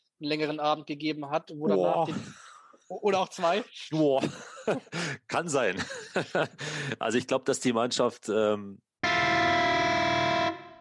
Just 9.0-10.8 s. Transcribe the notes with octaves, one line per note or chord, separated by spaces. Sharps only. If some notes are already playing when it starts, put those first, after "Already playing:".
E4 F4